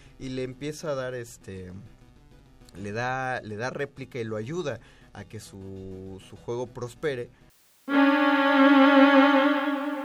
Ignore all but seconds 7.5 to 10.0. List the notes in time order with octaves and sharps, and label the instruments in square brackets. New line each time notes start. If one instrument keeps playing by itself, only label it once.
[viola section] C#4 D4